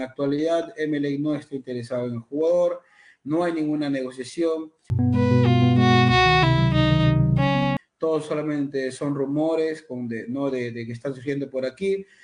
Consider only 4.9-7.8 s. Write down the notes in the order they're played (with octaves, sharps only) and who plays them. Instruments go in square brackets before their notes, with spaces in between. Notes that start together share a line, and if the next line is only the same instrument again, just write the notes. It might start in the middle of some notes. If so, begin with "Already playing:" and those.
Already playing: [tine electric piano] G2 B2
B3
[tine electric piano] G#3 [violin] B4
[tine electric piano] B2
[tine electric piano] B2 [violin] F4
[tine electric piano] B3
[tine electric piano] G#3 [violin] F#4
[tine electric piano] B2
[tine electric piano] C#2 [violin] F#4
[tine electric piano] D#3
[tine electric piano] C3 [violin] E4
[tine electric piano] F#3
[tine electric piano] C#2 [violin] D#4
[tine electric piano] D#3
C3
F#3
[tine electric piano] C#3 [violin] C#4
[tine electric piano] B3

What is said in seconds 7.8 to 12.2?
todos solamente son rumores con de, ¿no? de, de, que están surgiendo por aquí,